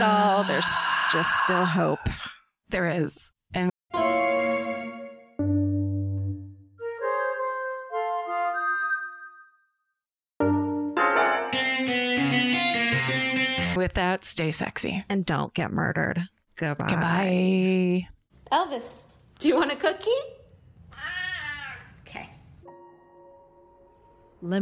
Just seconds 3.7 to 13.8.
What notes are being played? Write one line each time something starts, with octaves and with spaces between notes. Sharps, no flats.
A#3 E4 F4 C#5 F5
G2 D4
A#4 F6
G#4 C5 C#5
C5
A4 F5 C6
F4 F5 C6 D#6
D#6 G6
G2 D4 A#4
G#3 C4 C#4 F4 F5 A5
A4 A#4 D5 E5 F#5 G#5
C4
B3
C#3
B3
F4
A#3
C3
C4
C4
F2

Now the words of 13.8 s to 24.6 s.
with that, stay sexy. And don't get murdered. Goodbye. Goodbye. Elvis, do you want a cookie? Okay. Let